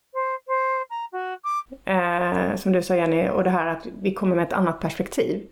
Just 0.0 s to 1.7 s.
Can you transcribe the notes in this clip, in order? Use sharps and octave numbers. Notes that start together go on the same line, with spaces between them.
C5
C5
A#5
F#4
D6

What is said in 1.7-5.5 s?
Eh, som du sa Jenny, och det här att vi kommer med ett annat perspektiv.